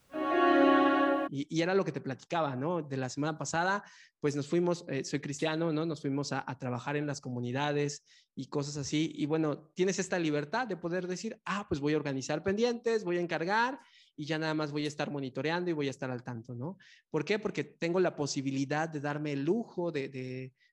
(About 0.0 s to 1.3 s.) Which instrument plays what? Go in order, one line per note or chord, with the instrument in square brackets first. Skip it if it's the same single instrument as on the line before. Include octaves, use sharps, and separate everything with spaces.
[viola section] C#4 F#4 C#5 [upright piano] D#4
[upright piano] F4
D#4